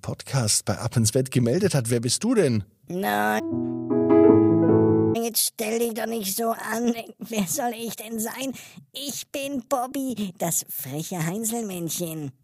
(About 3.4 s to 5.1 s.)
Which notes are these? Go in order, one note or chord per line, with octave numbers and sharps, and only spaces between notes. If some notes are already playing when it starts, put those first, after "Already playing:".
Already playing: E4
B2
B2 E4 G#4
E4 G#4
A4
A2 E4 G#4
E3
B4
A2 F#4 A4
E3